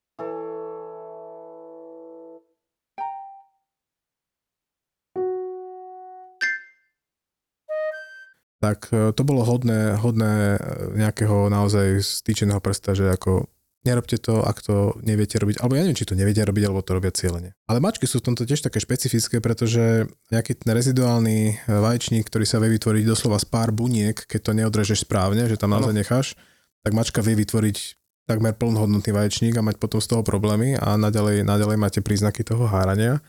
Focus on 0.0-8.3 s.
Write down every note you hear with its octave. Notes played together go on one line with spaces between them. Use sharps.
E3 A4 C#5
G5 A#5
F#4
G6 A6 C7
D#5
G6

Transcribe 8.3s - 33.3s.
tak e, to bolo hodné, hodné e, nejakého naozaj stýčeného prsta, že ako nerobte to, ak to neviete robiť, alebo ja neviem, či to neviete robiť, alebo to robia cieľene. Ale mačky sú v tomto tiež také špecifické, pretože nejaký ten reziduálny e, vaječník, ktorý sa vie vytvoriť doslova z pár buniek, keď to neodrežeš správne, že tam naozaj necháš, tak mačka vie vytvoriť takmer plnohodnotný vaječník a mať potom z toho problémy a naďalej, naďalej máte príznaky toho hárania.